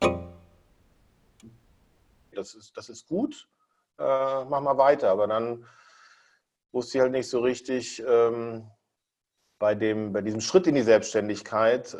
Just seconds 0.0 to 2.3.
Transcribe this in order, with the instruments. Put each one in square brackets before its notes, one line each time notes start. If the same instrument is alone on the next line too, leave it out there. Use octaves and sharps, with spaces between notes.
[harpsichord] F2 F3 G3 G#3 C#6 D#6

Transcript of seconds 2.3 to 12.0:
das ist, das ist gut, äh, mach mal weiter. Aber dann wusste ich halt nicht so richtig, ähm, bei, dem, bei diesem Schritt in die Selbstständigkeit,